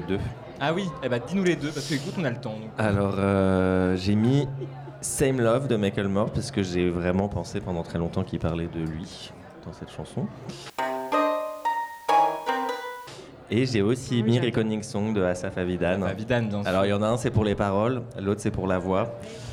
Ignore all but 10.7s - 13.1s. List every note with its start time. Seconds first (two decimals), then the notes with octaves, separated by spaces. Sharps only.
10.78 C3
11.12 D4 C5 D#5
11.65 A#5
12.08 D#3 E3 C#5 G#5
12.46 C4 A#4 B4
12.69 B4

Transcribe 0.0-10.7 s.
deux. Ah oui, eh bah dis-nous les deux, parce que écoute, on a le temps. donc. Alors, euh, j'ai mis Same Love de Michael Moore parce que j'ai vraiment pensé pendant très longtemps qu'il parlait de lui dans cette chanson.